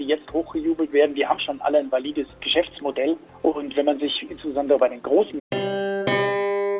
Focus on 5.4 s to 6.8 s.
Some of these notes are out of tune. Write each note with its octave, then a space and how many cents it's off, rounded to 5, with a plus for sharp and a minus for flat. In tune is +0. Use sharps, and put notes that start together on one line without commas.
G3 +10
G3 +40